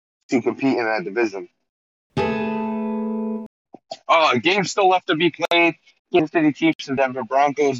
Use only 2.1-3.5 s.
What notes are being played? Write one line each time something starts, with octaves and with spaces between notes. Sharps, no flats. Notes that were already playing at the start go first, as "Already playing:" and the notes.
A3 G#4 A4 B4